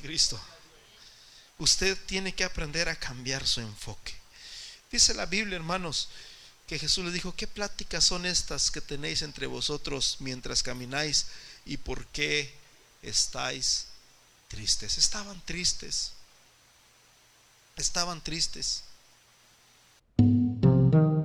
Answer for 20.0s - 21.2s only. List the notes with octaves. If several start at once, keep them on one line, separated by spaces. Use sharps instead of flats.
G#2 B3
B1 C3 F3
D#3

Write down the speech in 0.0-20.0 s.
Cristo. Usted tiene que aprender a cambiar su enfoque. Dice la Biblia, hermanos, que Jesús le dijo, ¿qué pláticas son estas que tenéis entre vosotros mientras camináis? ¿Y por qué estáis tristes? Estaban tristes. Estaban tristes.